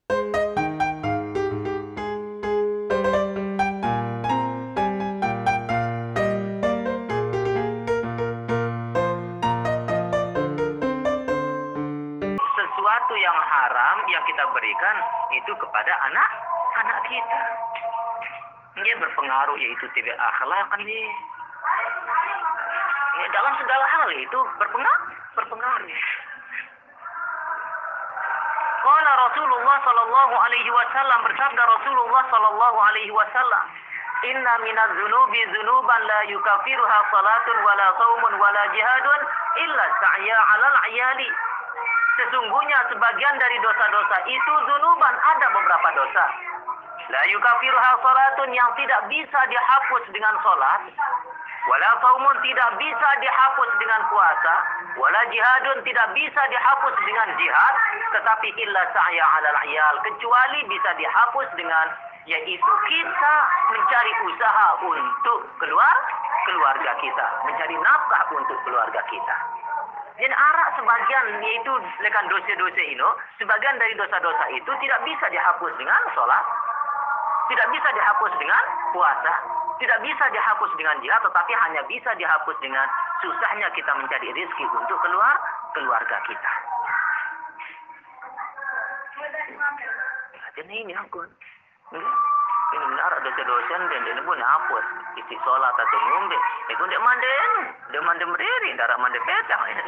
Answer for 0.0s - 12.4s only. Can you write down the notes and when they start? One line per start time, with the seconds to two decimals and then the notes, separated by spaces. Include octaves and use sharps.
0.10 G#3 C5
0.34 D#5
0.56 D#3 G5
0.80 G5
1.03 G#2 F5
1.35 G4
1.51 G#2
1.65 G4
1.97 G#3 G#4
2.43 G#3 G#4
2.90 G3 C5
3.04 C5
3.13 D5
3.36 G3
3.59 G5
3.83 A#2 G#5
4.24 G#5
4.29 C4 A#5
4.76 G3 G#5
5.00 G#5
5.22 A#2 G5
5.46 G5
5.69 A#2 F5
6.16 G3 D#5
6.63 A#3 D5
6.86 C5
7.09 A#2 G#4
7.33 G4
7.45 G4
7.55 A#3 G#4
7.87 A#4
8.03 A#2
8.18 A#4
8.48 A#2 A#4
8.95 F3 C5
9.42 A#2 A#5
9.65 D#5
9.88 F3 D#5
10.13 D5
10.35 D3 C5
10.58 A#4
10.82 C4 C5
11.05 D5
11.28 D3 C5
11.75 D3
12.22 G3